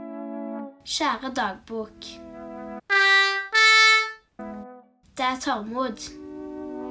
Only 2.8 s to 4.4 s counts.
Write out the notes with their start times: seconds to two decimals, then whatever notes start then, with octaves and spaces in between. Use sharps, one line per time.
2.90 G4
3.54 A4